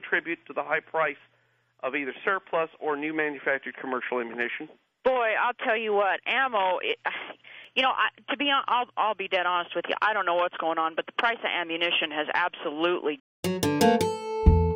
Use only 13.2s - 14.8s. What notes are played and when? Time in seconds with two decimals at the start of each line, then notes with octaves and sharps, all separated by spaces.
13.44 F#3
13.63 D3
13.81 A3 A#3
14.01 A4
14.46 E2